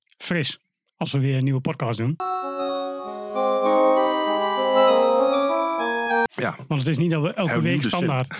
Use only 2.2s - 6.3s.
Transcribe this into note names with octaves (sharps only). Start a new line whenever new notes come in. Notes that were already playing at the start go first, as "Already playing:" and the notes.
Already playing: F#4 E6
C#4
D#6
F#4
G#3
C4 D6
D#4 C#6
G4 B5
G#3
B5
C4
E6
A#3 D#6
C#4
D6
E4
A#3 G#5
A#3 G5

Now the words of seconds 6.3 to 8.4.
Ja, Want het is niet dat we elke week standaard.